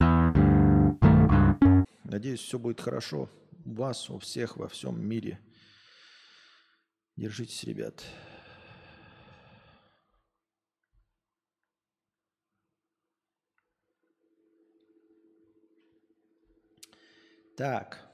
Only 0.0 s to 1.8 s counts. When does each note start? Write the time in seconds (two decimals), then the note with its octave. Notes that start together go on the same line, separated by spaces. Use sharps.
0.01 E2
0.35 D2 G2
1.02 B1 G2 D#3 A3
1.29 C#2 G2
1.62 F#2 C#4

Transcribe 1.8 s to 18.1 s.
Надеюсь, все будет хорошо у вас, у всех во всем мире. Держитесь, ребят. Так.